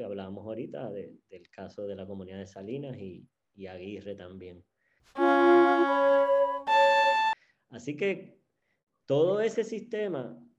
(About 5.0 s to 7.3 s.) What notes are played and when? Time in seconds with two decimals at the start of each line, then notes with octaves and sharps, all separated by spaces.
5.18 C#4 F4
5.87 C#5 B5
6.68 C#5 A5